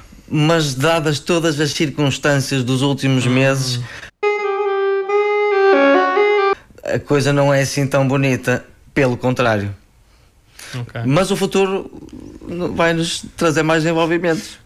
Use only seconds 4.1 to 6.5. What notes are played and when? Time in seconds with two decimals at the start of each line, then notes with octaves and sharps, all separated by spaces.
4.23 G#4
4.38 G#4
4.44 G4
4.58 G#4
4.66 G4
5.02 G4
5.09 G#4
5.52 G4
5.74 C#4
5.95 F#4
6.16 G#4
6.38 G4